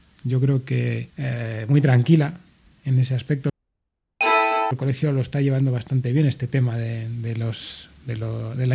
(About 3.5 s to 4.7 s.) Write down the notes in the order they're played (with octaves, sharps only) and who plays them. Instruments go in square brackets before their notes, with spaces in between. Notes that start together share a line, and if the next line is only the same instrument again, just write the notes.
[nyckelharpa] E4 A4 [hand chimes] G5 [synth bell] D#7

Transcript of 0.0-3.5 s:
yo creo que eh, muy tranquila en ese aspecto.